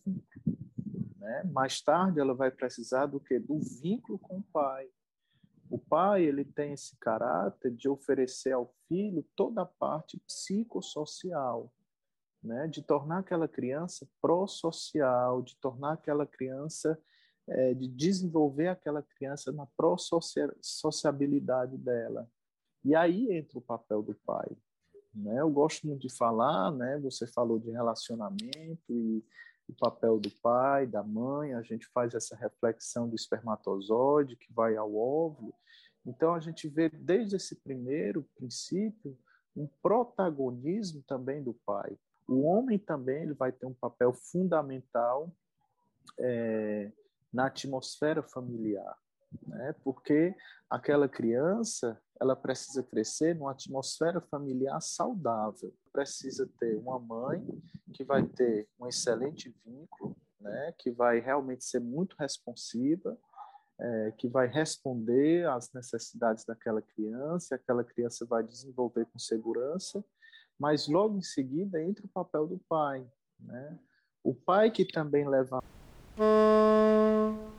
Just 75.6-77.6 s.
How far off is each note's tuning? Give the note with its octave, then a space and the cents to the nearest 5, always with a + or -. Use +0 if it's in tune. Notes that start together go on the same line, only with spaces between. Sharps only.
A3 -35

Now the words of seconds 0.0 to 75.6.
vínculo. Né? Mais tarde, ela vai precisar do que? Do vínculo com o pai. O pai ele tem esse caráter de oferecer ao filho toda a parte psicossocial, né? de tornar aquela criança pró-social, de tornar aquela criança, é, de desenvolver aquela criança na pró-sociabilidade dela. E aí entra o papel do pai. Né? Eu gosto muito de falar, né? você falou de relacionamento e o papel do pai, da mãe, a gente faz essa reflexão do espermatozoide que vai ao óvulo. Então a gente vê desde esse primeiro princípio um protagonismo também do pai. O homem também ele vai ter um papel fundamental é, na atmosfera familiar né? Porque aquela criança, ela precisa crescer numa atmosfera familiar saudável. Precisa ter uma mãe que vai ter um excelente vínculo, né? Que vai realmente ser muito responsiva, é, que vai responder às necessidades daquela criança, aquela criança vai desenvolver com segurança, mas logo em seguida entra o papel do pai, né? O pai que também leva